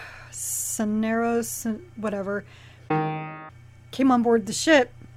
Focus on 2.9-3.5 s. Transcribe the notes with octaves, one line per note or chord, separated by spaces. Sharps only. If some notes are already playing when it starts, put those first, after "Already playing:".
Already playing: D#3